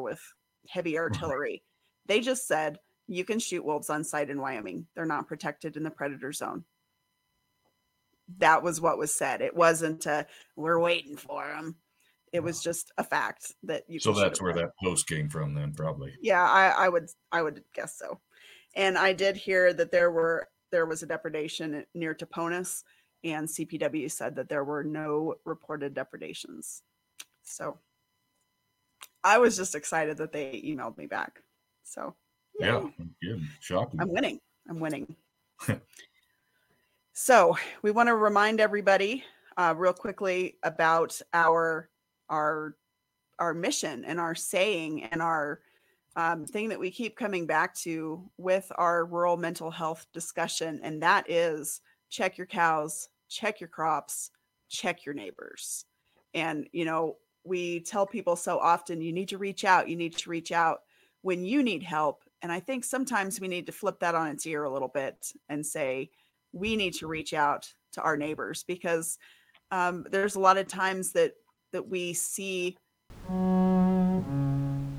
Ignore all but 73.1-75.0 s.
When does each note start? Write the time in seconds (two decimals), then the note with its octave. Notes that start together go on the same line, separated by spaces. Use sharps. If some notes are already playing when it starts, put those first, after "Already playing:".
73.27 F#3
74.22 C#3